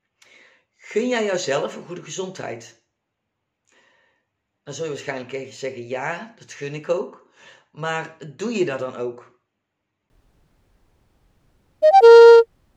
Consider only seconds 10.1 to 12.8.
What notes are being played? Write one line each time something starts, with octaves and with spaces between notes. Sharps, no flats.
D#5
G5
A#4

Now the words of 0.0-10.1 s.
Gun jij jouzelf een goede gezondheid? Dan zul je waarschijnlijk zeggen: ja, dat gun ik ook. Maar doe je dat dan ook?